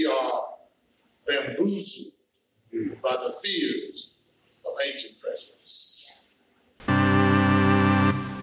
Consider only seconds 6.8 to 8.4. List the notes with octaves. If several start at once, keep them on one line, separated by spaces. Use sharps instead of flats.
G2 C3 D4